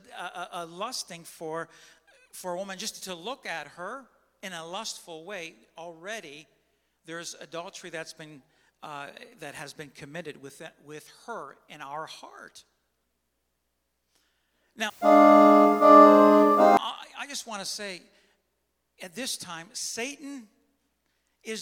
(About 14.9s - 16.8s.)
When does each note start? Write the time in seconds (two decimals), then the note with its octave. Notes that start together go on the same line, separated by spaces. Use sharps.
15.02 G#3 D4 G#4 F5
15.80 G#3 D4 G#4 D5
16.06 C5
16.31 D5
16.57 G#3 C4 D#4 G4 F5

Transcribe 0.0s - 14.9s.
a, a lusting for for a woman just to look at her in a lustful way, already there's adultery that's been uh, that has been committed with that, with her in our heart. Now,